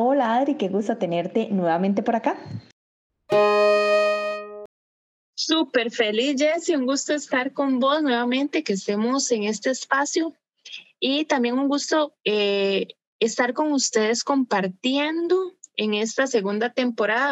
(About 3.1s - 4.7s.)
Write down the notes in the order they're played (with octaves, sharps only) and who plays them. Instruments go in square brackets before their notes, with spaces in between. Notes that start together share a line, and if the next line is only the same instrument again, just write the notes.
[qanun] G#3 [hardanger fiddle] D#5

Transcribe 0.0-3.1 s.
Hola Adri, qué gusto tenerte nuevamente por acá.